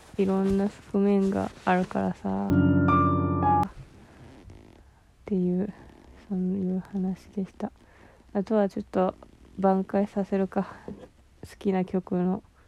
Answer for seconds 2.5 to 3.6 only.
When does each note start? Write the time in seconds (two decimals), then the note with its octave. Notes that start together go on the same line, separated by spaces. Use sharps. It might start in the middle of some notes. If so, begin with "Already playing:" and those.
Already playing: F#2 C#3 F3 D4 F6
2.88 D6
3.43 G#5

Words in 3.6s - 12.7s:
っていうそういう話でした。あとはちょっと挽回させるか。好きな曲の